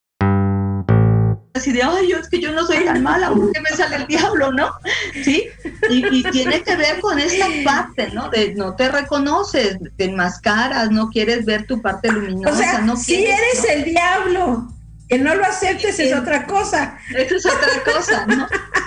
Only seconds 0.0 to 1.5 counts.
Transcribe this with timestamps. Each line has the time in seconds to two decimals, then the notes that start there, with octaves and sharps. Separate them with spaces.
0.21 G2
0.89 A1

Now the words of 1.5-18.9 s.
así de, ay, es que yo no soy tan mala, ¿por qué me sale el diablo, no? ¿Sí? Y, tiene que ver con esta parte, ¿no? De no te reconoces, te enmascaras, no quieres ver tu parte luminosa. O sea, no si eres el diablo, que no lo aceptes es otra cosa. Eso es otra cosa, ¿no?